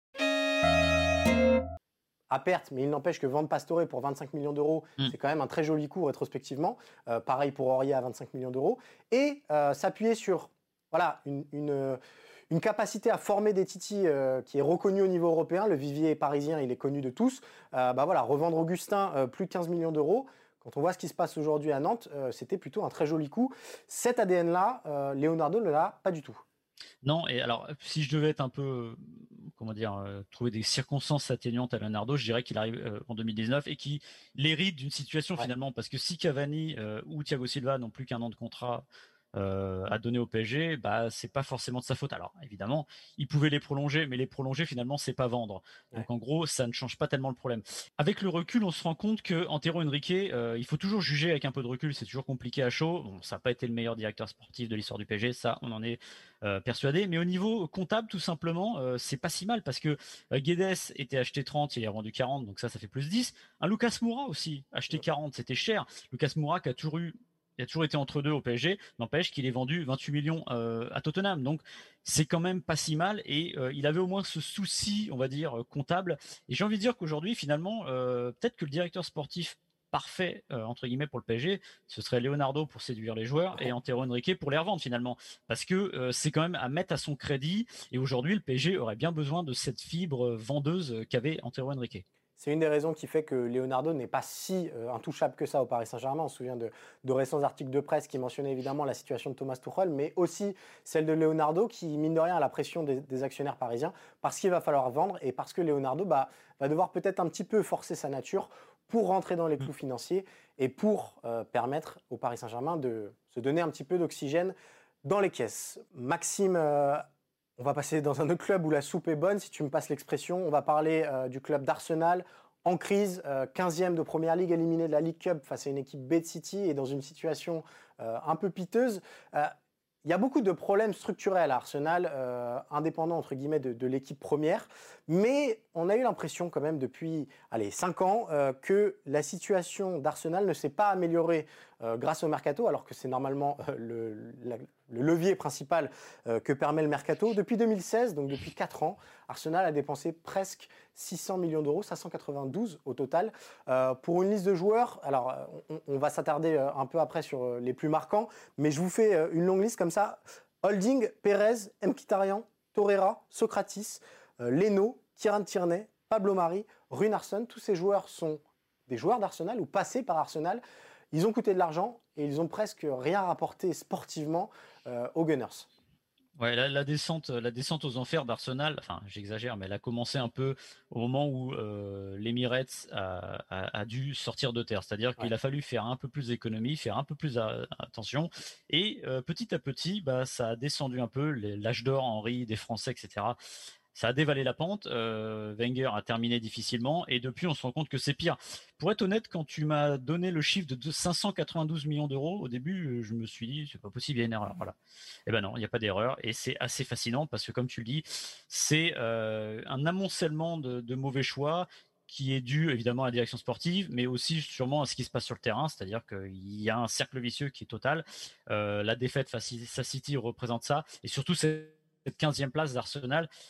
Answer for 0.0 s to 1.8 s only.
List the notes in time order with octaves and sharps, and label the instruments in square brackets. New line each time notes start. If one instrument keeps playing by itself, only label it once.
[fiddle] C#4 D#5
[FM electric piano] E2 E5 F5
[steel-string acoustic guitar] A#3 C4 C5